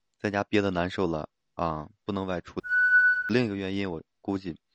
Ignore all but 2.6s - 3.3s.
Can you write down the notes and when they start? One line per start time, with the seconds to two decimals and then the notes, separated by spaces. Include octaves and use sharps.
2.65 F#6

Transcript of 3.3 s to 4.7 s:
另一个原因，我估计